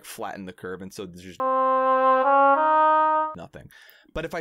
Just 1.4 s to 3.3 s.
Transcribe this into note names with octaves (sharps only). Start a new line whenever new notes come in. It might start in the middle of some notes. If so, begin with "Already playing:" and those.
Already playing: C4
C#4
D#4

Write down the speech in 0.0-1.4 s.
flatten the curve, and so there's